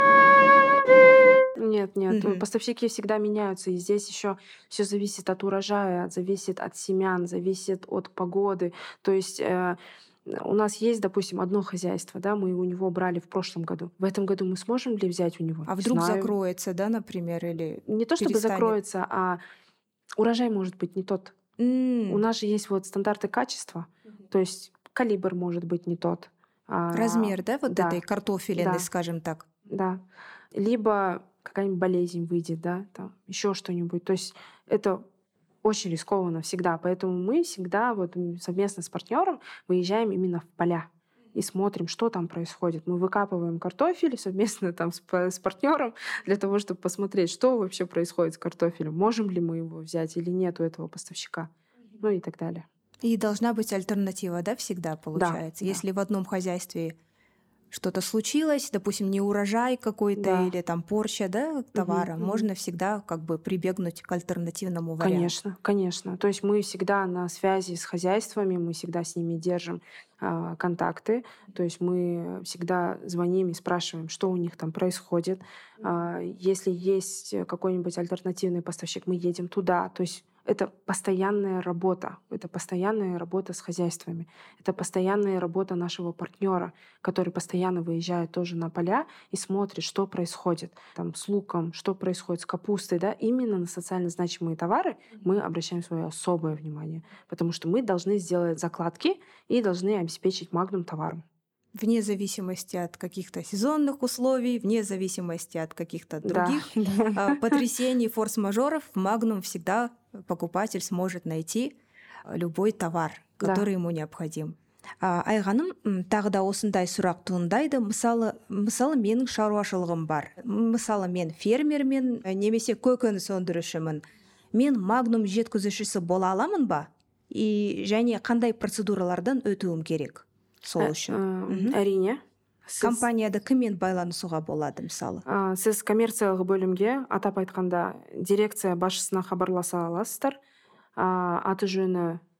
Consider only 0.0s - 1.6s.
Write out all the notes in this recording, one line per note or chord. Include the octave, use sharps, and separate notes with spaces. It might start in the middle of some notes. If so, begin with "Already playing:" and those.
Already playing: C#5
C5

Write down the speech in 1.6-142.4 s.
Нет, нет. Угу. Поставщики всегда меняются. И здесь еще все зависит от урожая, зависит от семян, зависит от погоды. То есть э, у нас есть, допустим, одно хозяйство, да, мы у него брали в прошлом году. В этом году мы сможем ли взять у него? А вдруг Знаю. закроется, да, например, или не то чтобы перестанет. закроется, а урожай может быть не тот. Mm. У нас же есть вот стандарты качества, mm-hmm. то есть калибр может быть не тот. А, Размер, да, вот да. этой картофелины, да. скажем так. Да. Либо какая-нибудь болезнь выйдет, да, там еще что-нибудь. То есть это очень рискованно всегда. Поэтому мы всегда вот совместно с партнером выезжаем именно в поля и смотрим, что там происходит. Мы выкапываем картофель совместно там с, с партнером для того, чтобы посмотреть, что вообще происходит с картофелем, можем ли мы его взять или нет у этого поставщика, ну и так далее. И должна быть альтернатива, да, всегда получается. Да, Если да. в одном хозяйстве что-то случилось, допустим, не урожай какой-то да. или там порча да, товара, угу, можно всегда как бы прибегнуть к альтернативному варианту. Конечно, конечно. То есть мы всегда на связи с хозяйствами, мы всегда с ними держим э, контакты, то есть мы всегда звоним и спрашиваем, что у них там происходит. Э, если есть какой-нибудь альтернативный поставщик, мы едем туда. То есть это постоянная работа, это постоянная работа с хозяйствами, это постоянная работа нашего партнера, который постоянно выезжает тоже на поля и смотрит, что происходит там с луком, что происходит с капустой, да, именно на социально значимые товары мы обращаем свое особое внимание, потому что мы должны сделать закладки и должны обеспечить магнум товаром вне зависимости от каких-то сезонных условий, вне зависимости от каких-то других да. потрясений, форс-мажоров, в Магнум всегда покупатель сможет найти любой товар, который да. ему необходим. айғаным тағы да осындай сұрақ туындайды мысалы мысалы менің шаруашылығым бар мысалы мен фермермен немесе көкөніс өндірушімін мен магнум жеткізушісі бола аламын ба и және қандай процедуралардан өтуім керек сол ә, үшін. әрине. Сіз... компанияда кіммен байланысуға болады мысалы? Ә, сіз коммерциялық бөлімге атап айтқанда дирекция басшысына хабарласа аласыздар. Ә, аты жөні